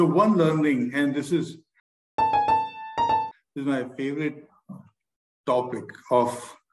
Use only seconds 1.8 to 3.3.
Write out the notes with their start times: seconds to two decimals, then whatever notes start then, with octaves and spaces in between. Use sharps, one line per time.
2.18 A5
2.33 G#5
2.48 A5
2.98 A#5
3.09 A5